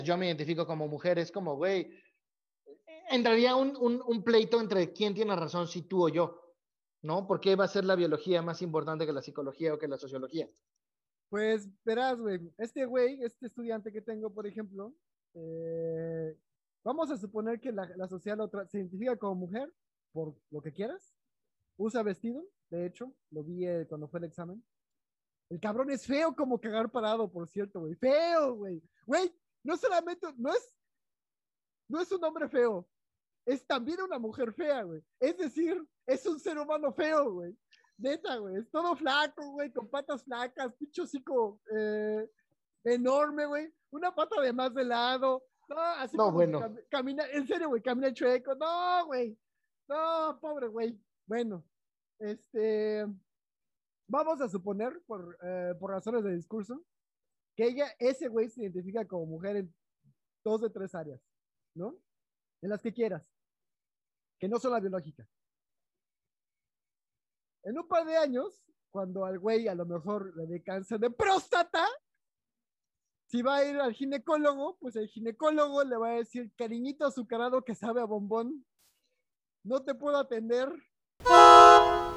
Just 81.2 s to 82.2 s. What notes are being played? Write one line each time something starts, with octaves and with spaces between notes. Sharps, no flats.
F4 G#4 B4 E5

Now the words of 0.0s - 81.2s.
yo me identifico como mujer, es como, güey, entraría un, un, un pleito entre quién tiene razón, si tú o yo. ¿no? ¿Por qué va a ser la biología más importante que la psicología o que la sociología? Pues verás, güey, este güey, este estudiante que tengo, por ejemplo, eh, vamos a suponer que la, la sociedad se identifica como mujer, por lo que quieras, usa vestido, de hecho, lo vi eh, cuando fue el examen. El cabrón es feo como cagar parado, por cierto, güey, feo, güey. Güey, no solamente, no es, no es un hombre feo, es también una mujer fea, güey. Es decir, es un ser humano feo, güey. Neta, güey. Es todo flaco, güey, con patas flacas, pincho hocico eh, enorme, güey. Una pata de más de lado. No, así no, bueno. camina, en serio, güey, camina chueco. No, güey. No, pobre, güey. Bueno, este. Vamos a suponer, por, eh, por razones de discurso, que ella, ese güey se identifica como mujer en dos de tres áreas, ¿no? En las que quieras, que no son la biológica. En un par de años, cuando al güey a lo mejor le dé cáncer de próstata, si va a ir al ginecólogo, pues el ginecólogo le va a decir, cariñito azucarado que sabe a bombón, no te puedo atender.